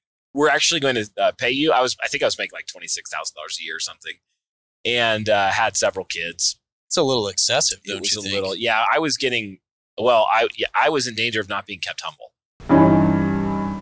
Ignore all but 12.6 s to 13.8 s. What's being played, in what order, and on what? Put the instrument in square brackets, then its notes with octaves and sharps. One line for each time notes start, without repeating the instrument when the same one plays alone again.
[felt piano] G2 E3 C#4 D#4